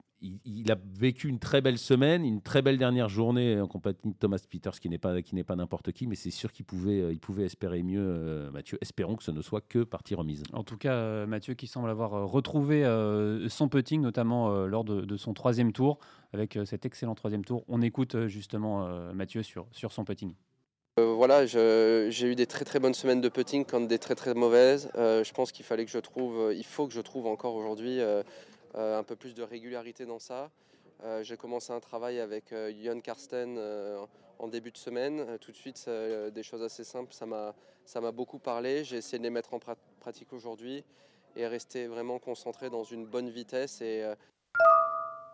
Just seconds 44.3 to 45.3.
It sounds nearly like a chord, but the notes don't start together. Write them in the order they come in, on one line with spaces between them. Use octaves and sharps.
F6 E5 D#6 D6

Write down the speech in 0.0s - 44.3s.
il, il a vécu une très belle semaine, une très belle dernière journée en compagnie de Thomas Peters, qui n'est pas, qui n'est pas n'importe qui, mais c'est sûr qu'il pouvait, euh, il pouvait espérer mieux, euh, Mathieu. Espérons que ce ne soit que partie remise. En tout cas, euh, Mathieu qui semble avoir retrouvé son putting, notamment lors de, de son troisième tour, avec cet excellent troisième tour. On écoute justement Mathieu sur, sur son putting. Euh, voilà, je- j'ai eu des très très bonnes semaines de putting comme des très très mauvaises. Euh, je pense qu'il fallait que je trouve, il faut que je trouve encore aujourd'hui euh, un peu plus de régularité dans ça. Euh, j'ai commencé un travail avec euh, Jon Karsten euh, en début de semaine. Euh, tout de suite, euh, des choses assez simples, ça m'a beaucoup parlé. J'ai essayé de les mettre en prat- pratique aujourd'hui et rester vraiment concentré dans une bonne vitesse et euh,